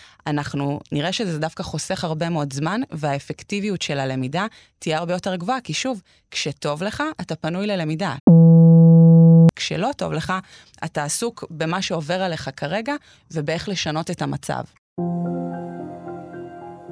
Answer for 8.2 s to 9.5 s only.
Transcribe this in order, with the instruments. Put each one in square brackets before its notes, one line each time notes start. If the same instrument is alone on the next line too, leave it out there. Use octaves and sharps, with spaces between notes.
[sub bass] E3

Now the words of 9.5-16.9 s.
כשלא טוב לך, אתה עסוק במה שעובר עליך כרגע, ובאיך לשנות את המצב.